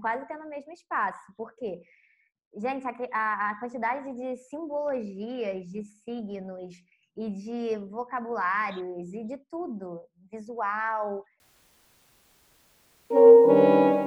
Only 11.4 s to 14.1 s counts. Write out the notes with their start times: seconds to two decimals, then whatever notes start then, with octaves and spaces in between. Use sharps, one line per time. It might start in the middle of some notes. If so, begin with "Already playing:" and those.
13.11 C4 C#4 A#4
13.45 D#3 G3 C#4 D4 B4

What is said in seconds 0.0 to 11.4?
Quase tendo o mesmo espaço. Por quê? Gente, a, a quantidade de simbologias, de signos e de vocabulários e de tudo, visual,